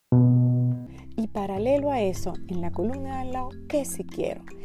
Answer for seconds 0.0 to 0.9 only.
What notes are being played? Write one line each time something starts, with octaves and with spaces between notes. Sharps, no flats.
B2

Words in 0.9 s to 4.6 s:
y paralelo a eso, en la columna de al lado, ¿qué sí quiero?